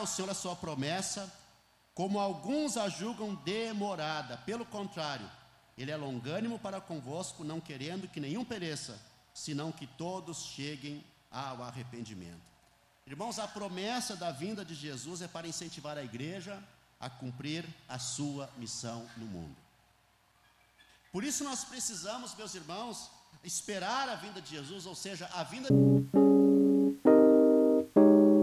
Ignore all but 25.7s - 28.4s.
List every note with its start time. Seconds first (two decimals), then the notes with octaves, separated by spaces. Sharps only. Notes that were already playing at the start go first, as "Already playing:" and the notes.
Already playing: C3 G3 C#4 G#4
26.14 G3 C#4 G#4
27.05 C4 D#4 G4 A#4 D#5
27.96 G#3 D#4 G4 C#5